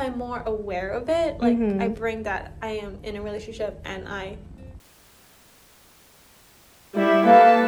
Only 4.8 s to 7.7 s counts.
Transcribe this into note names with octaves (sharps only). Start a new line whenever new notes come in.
G3 E4 E5
A#3 A4 B4 A5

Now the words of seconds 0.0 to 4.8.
I'm more aware of it. Like Mhm. I bring that I am in a relationship and I